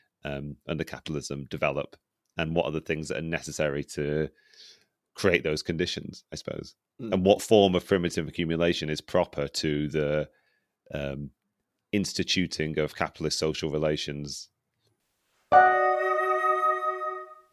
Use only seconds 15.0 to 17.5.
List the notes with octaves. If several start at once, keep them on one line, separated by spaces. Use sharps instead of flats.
F#4 D5 D#5 F#5 D#6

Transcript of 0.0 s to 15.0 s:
um, under capitalism develop, and what are the things that are necessary to create those conditions, I suppose, mm. and what form of primitive accumulation is proper to the um, instituting of capitalist social relations